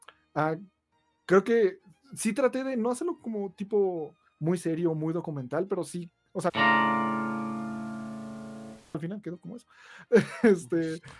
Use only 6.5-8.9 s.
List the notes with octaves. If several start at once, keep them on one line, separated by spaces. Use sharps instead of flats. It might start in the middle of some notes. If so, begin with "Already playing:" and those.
A2 C#3 D4 F4 A#5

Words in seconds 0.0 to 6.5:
Ah, creo que sí traté de no hacerlo como tipo muy serio, muy documental, pero sí, o sea,